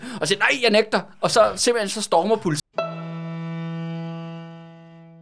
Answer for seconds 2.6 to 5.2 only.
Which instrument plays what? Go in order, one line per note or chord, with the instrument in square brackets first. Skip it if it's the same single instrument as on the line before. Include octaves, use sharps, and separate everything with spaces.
[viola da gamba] E3 [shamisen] E5